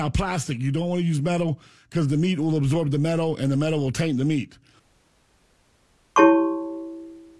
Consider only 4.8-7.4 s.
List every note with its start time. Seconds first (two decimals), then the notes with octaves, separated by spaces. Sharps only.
6.16 E4 G4 C#5 A5 C6 C#6